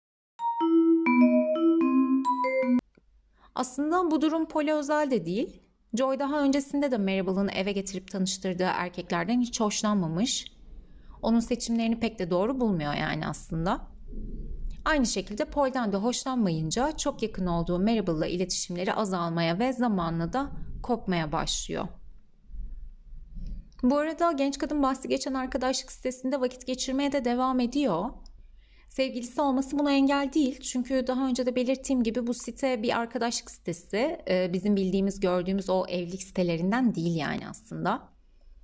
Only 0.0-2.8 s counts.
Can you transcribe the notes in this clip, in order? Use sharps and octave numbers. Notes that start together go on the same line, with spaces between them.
A#5
E4
B3
D#5
E4
C4
B5
C5
B3